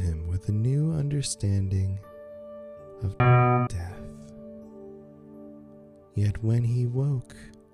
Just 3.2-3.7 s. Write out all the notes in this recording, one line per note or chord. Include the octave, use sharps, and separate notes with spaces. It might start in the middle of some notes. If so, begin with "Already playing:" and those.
Already playing: B2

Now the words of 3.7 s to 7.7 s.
death. Yet when he woke,